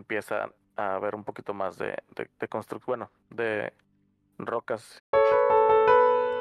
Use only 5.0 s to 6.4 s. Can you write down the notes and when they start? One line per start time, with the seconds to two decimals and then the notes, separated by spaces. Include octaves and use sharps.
5.13 A4 C#5
5.32 B4
5.50 A4
5.69 A4
5.87 B4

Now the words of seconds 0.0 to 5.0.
empieza a ver un poquito más de, de, construcción, bueno, de rocas